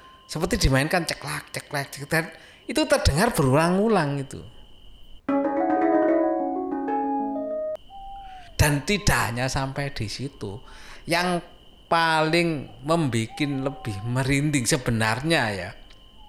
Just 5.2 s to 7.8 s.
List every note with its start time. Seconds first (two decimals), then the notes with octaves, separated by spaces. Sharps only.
5.29 C#4 G#5
5.44 D#4 C#5
5.57 E4 F#5
5.70 D#4
5.76 G#4
5.82 E4
5.92 D#4 D#5
6.02 F#4
6.08 E4 C#5
6.24 F#5
6.40 C#4
6.56 F#4
6.72 C#4 D#4
6.88 A4 G#5
7.04 C#4
7.20 A3
7.35 D#5
7.51 D#5